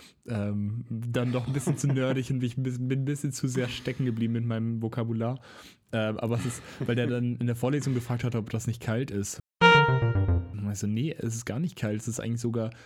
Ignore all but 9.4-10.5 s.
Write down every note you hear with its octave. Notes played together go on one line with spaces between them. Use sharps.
F3 A#4
D3
C3
A#2
G2
F2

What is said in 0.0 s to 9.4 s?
ähm, dann doch ein bisschen zu nerdig und ich bin ein bisschen zu sehr stecken geblieben mit meinem Vokabular. Ähm, aber es ist, weil der dann in der Vorlesung gefragt hat, ob das nicht kalt ist.